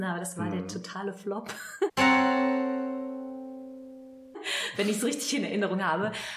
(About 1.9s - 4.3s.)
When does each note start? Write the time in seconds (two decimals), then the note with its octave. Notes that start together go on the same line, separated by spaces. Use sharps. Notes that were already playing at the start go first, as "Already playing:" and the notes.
1.97 C4 A4 C#5 F#5 A#5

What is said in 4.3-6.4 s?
wenn ich es richtig in Erinnerung habe,